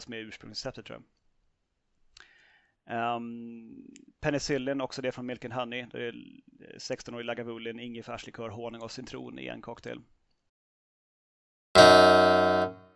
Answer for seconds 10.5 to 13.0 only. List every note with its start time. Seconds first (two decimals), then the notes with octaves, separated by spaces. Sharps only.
11.76 F#2 D#4